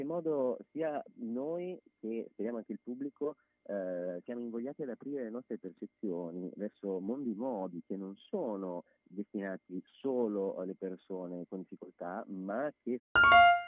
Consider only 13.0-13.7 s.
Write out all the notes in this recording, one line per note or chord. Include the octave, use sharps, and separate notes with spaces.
F6
C#6
F5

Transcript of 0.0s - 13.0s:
modo sia noi che speriamo anche il pubblico eh, siamo invogliati ad aprire le nostre percezioni verso mondi nuovi che non sono destinati solo alle persone con difficoltà, ma che